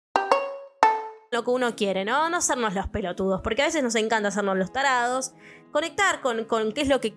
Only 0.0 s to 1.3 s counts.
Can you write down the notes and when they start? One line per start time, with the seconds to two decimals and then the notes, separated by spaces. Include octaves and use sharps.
0.16 G4
0.32 C#5
0.83 A4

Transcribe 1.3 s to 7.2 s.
lo que uno quiere, ¿no? No hacernos los pelotudos, porque a veces nos encanta hacernos los tarados, conectar con, qué es lo que